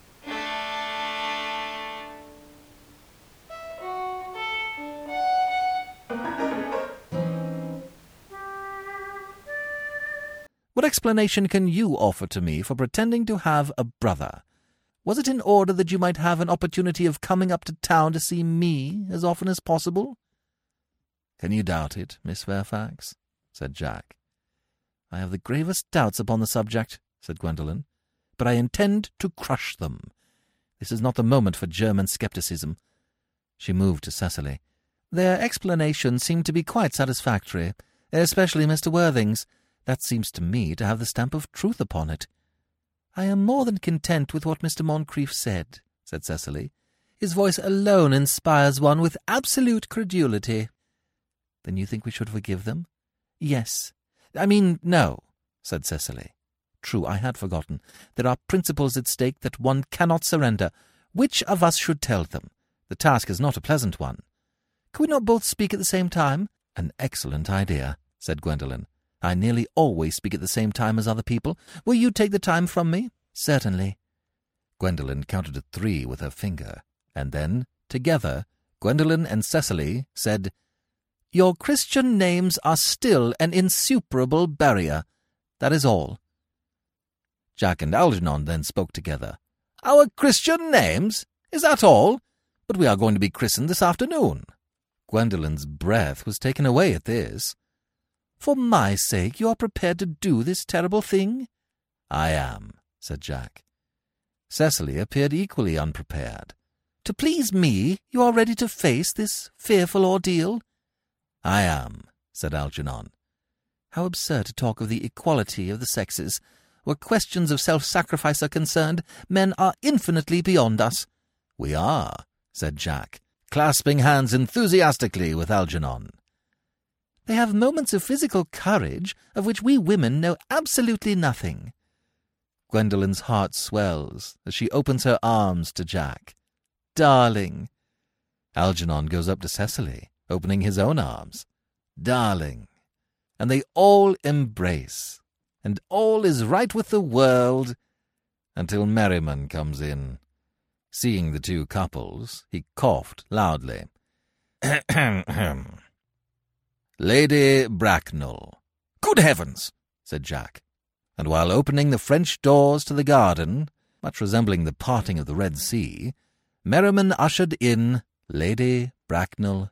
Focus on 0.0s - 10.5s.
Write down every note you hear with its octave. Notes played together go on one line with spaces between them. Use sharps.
A3 D4
E5
F#4
A4
D4
F#5
F#5
A#3 B3 G5 F#6
E2 D4 E4 A#5 G#6
C#4 D4 A#4 D#5
A3 B3 C#4 D4 G#4 A4
A#4 C5 C#5 D#5
E3 C4 C#4 D#4
G4
D5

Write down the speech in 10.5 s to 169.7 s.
what explanation can you offer to me for pretending to have a brother? Was it in order that you might have an opportunity of coming up to town to see me as often as possible? Can you doubt it, Miss Fairfax? said Jack. I have the gravest doubts upon the subject, said Gwendolen, but I intend to crush them. This is not the moment for German scepticism. She moved to Cecily. Their explanation seemed to be quite satisfactory especially Mr. Worthing's. That seems to me to have the stamp of truth upon it. I am more than content with what Mr. Moncrieff said, said Cecily. His voice alone inspires one with absolute credulity. Then you think we should forgive them? Yes. I mean, no, said Cecily. True, I had forgotten. There are principles at stake that one cannot surrender. Which of us should tell them? The task is not a pleasant one. Can we not both speak at the same time? An excellent idea, said Gwendolen. I nearly always speak at the same time as other people. Will you take the time from me? Certainly. Gwendolen counted to three with her finger, and then, together, Gwendolen and Cecily said, Your Christian names are still an insuperable barrier. That is all. Jack and Algernon then spoke together. Our Christian names? Is that all? But we are going to be christened this afternoon. Gwendolen's breath was taken away at this. For my sake, you are prepared to do this terrible thing? I am, said Jack. Cecily appeared equally unprepared. To please me, you are ready to face this fearful ordeal? I am, said Algernon. How absurd to talk of the equality of the sexes. where questions of self-sacrifice are concerned, men are infinitely beyond us. We are, said Jack, clasping hands enthusiastically with Algernon. They have moments of physical courage of which we women know absolutely nothing. Gwendolen's heart swells as she opens her arms to Jack. Darling. Algernon goes up to Cecily, opening his own arms. Darling. And they all embrace, and all is right with the world until Merriman comes in. Seeing the two couples, he coughed loudly. Lady Bracknell. Good heavens, said Jack and while opening the French doors to the garden, much resembling the parting of the Red Sea, Merriman ushered in Lady Bracknell